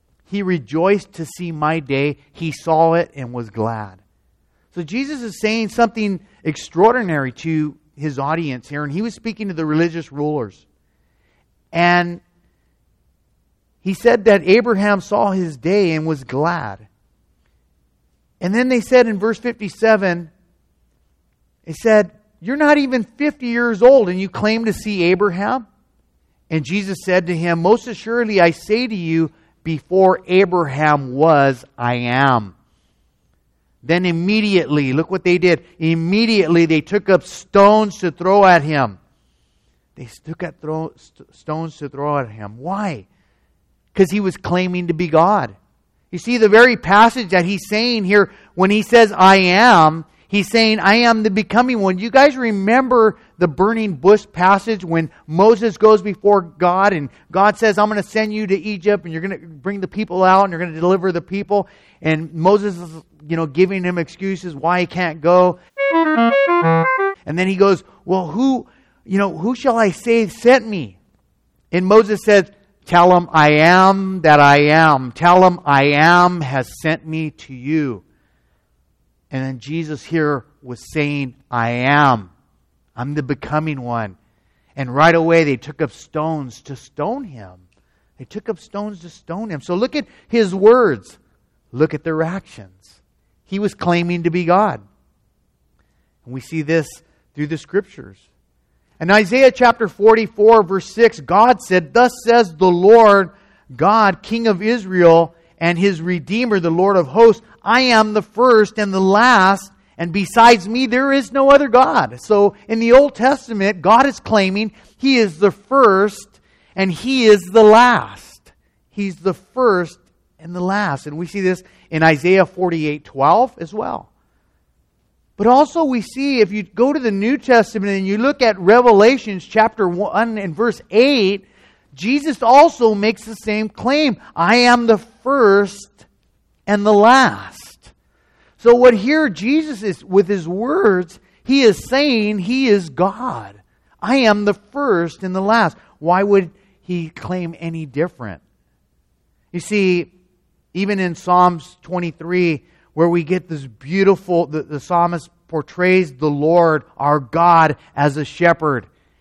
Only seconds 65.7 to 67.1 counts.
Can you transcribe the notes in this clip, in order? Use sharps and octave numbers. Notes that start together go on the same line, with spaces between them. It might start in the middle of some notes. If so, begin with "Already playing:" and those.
C#5
E4
D#4
A#3
C#5
F4
E3
C5
G4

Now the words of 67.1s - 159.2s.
And then he goes, Well, who, you know, who shall I say sent me? And Moses says, Tell him I am that I am. Tell him I am has sent me to you. And then Jesus here was saying, I am. I'm the becoming one. And right away they took up stones to stone him. They took up stones to stone him. So look at his words. Look at their actions. He was claiming to be God. And we see this through the scriptures. In Isaiah chapter 44, verse 6, God said, Thus says the Lord God, King of Israel, and his Redeemer, the Lord of hosts, I am the first and the last, and besides me there is no other God. So in the Old Testament, God is claiming he is the first and he is the last. He's the first and the last. And we see this in Isaiah 48 12 as well. But also, we see if you go to the New Testament and you look at Revelations chapter 1 and verse 8, Jesus also makes the same claim I am the first and the last. So, what here Jesus is, with his words, he is saying he is God. I am the first and the last. Why would he claim any different? You see, even in Psalms 23, where we get this beautiful, the, the psalmist portrays the Lord, our God, as a shepherd.